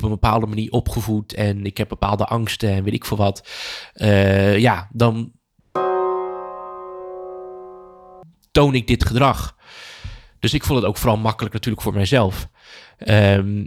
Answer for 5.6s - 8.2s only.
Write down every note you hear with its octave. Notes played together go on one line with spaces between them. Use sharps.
F#3 C5 D#5 G#5